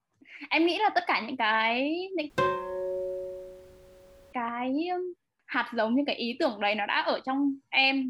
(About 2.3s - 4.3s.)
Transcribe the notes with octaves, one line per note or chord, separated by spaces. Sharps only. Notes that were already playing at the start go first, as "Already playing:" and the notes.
F#3 C5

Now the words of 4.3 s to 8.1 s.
cái um, hạt giống những cái ý tưởng đấy nó đã ở trong em